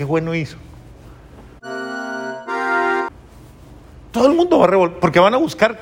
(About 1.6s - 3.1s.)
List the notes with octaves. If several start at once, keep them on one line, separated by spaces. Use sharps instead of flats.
C3 A#3 F#6
C4 F4 G4 A#4 F5 A#5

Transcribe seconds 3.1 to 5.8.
Todo el mundo va a revolcar, porque van a buscar